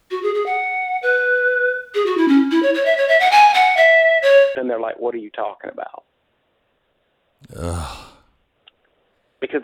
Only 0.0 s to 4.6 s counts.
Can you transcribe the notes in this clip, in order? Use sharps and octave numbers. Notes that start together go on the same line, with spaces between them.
F#4
G#4
G#4
F#5
B4
G#4
F#4
E4
C#4
E4
C#5
C#5
E5
C#5
E5
F#5
G#5
F#5
E5
C#5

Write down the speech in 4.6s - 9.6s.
then they're like, what are you talking about? Because